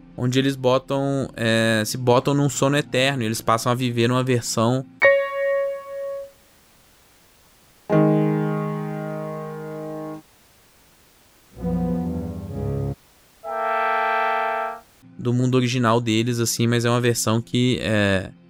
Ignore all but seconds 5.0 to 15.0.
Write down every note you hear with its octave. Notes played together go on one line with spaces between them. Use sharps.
C#5 A#6 C#7
D#3 G#3
B1 F#2 F3 B3
E2 G2
C#2 G#2 C#3
A#3 A4 E5 G5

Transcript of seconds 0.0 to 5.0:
onde eles botam. é, se botam num sono eterno. E eles passam a viver uma versão